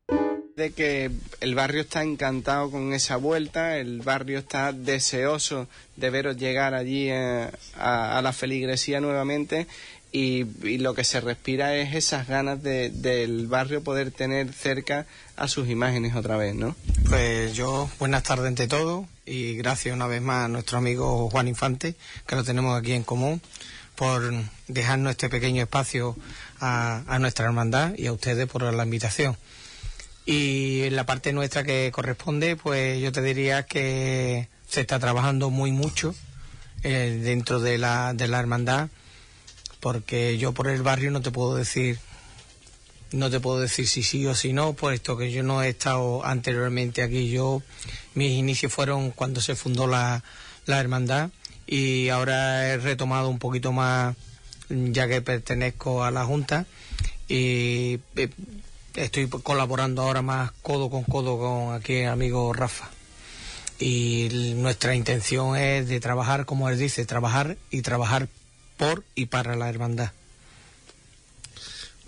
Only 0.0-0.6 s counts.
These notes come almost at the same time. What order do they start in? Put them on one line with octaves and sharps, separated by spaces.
B4 D4 D#4 G#4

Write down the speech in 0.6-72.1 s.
de que el barrio está encantado con esa vuelta, el barrio está deseoso de veros llegar allí eh, a, la feligresía nuevamente y, lo que se respira es esas ganas de, del barrio poder tener cerca a sus imágenes otra vez, ¿no? Pues yo, buenas tardes ante todo y gracias una vez más a nuestro amigo Juan Infante, que lo tenemos aquí en común, por dejarnos este pequeño espacio a, a nuestra hermandad y a ustedes por la invitación. Y en la parte nuestra que corresponde, pues yo te diría que se está trabajando muy mucho eh, dentro de la, de la hermandad porque yo por el barrio no te puedo decir no te puedo decir si sí o si no, puesto que yo no he estado anteriormente aquí. Yo, mis inicios fueron cuando se fundó la, la hermandad y ahora he retomado un poquito más, ya que pertenezco a la Junta y eh, estoy colaborando ahora más codo con codo con aquí el amigo Rafa. Y nuestra intención es de trabajar, como él dice, trabajar y trabajar y para la hermandad.